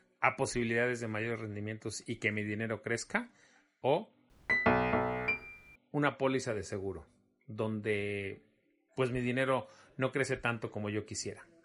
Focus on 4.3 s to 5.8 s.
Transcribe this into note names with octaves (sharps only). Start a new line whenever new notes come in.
B6
B1
B1
D7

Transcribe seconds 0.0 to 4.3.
a posibilidades de mayores rendimientos y que mi dinero crezca? ¿O